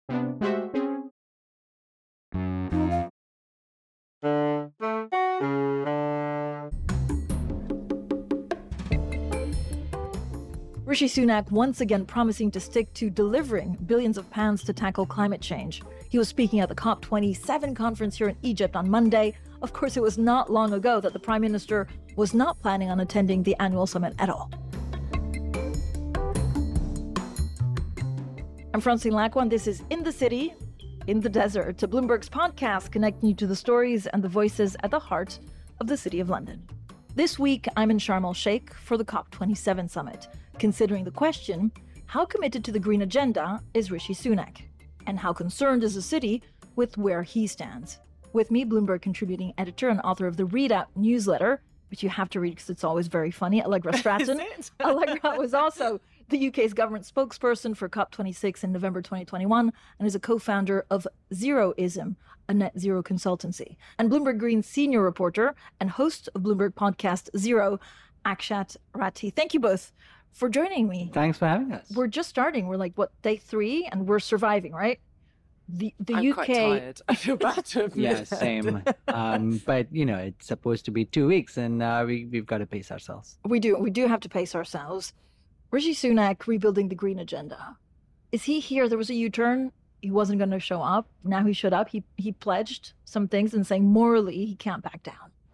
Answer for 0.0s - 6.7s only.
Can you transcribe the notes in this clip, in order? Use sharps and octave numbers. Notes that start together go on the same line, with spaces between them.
C3 B3 D4
G#3 A3 F#4 G4 C5 E5
C4 C#4 G#4
F#2
F2 D#4
F5
D3
A3
F#4
C#3
D3